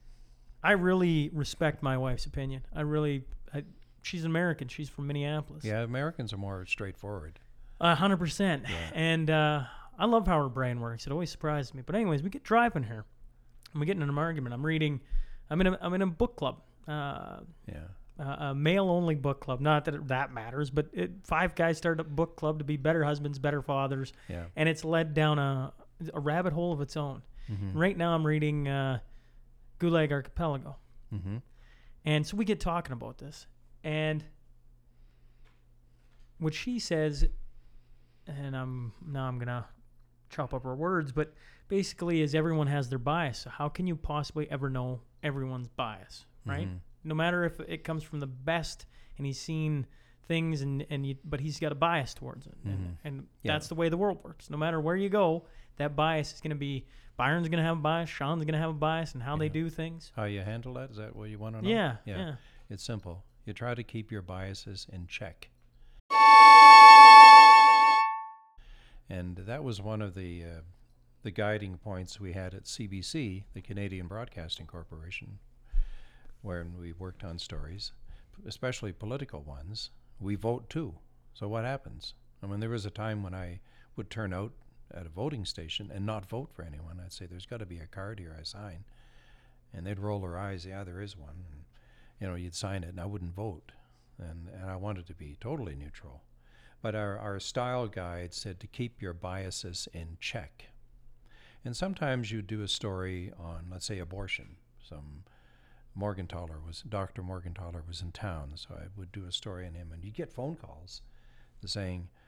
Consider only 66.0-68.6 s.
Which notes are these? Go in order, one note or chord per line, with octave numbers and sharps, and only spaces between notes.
A5 C#6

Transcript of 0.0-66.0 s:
I really respect my wife's opinion. I really I, she's American. She's from Minneapolis. Yeah, Americans are more straightforward. A hundred percent. And uh, I love how her brain works. It always surprises me. But anyways, we get driving here, and we get in an argument. I'm reading. I'm in a I'm in a book club. Uh, Yeah. uh, a male only book club. Not that it, that matters, but it, five guys started a book club to be better husbands, better fathers, Yeah. and it's led down a a rabbit hole of its own. Mm-hmm. Right now, I'm reading uh, Gulag Archipelago, Mm-hmm. and so we get talking about this, and what she says, and I'm now I'm gonna chop up our words, but basically is everyone has their bias. So how can you possibly ever know everyone's bias, right? No matter if it comes from the best and he's seen things and and you, but he's got a bias towards it, and, and Yeah. that's the way the world works. No matter where you go, that bias is going to be Byron's going to have a bias, Sean's going to have a bias, and how they do things. How you handle that? Is that what you want to know? Yeah, yeah. It's simple. You try to keep your biases in check,